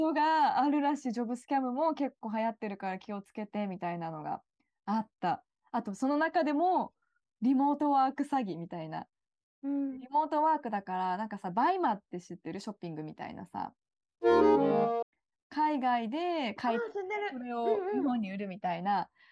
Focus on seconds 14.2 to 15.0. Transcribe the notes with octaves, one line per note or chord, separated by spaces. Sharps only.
D#2 F4 A#4
D#4 G#4
D#3 G#3 C#4
A#3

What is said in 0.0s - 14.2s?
ことがあるらしい。job scam も結構流行ってるから気をつけてみたいなのが あった。あと、その中でも、リモートワーク詐欺みたいな。うん。リモートワークだから、なんかさ、 BUYMA って知ってる？ショッピングみたいなさ、